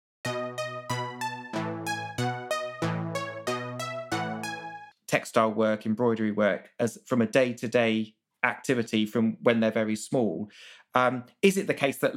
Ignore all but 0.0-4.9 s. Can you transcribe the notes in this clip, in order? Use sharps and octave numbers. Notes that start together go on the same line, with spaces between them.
B2 D#5
D#5
B2 B5
A5
A2 E3
G#5
B2 F#5
D#5
A2 E3
C#5
B2 D#5
E5
A2 E3 F#5
G#5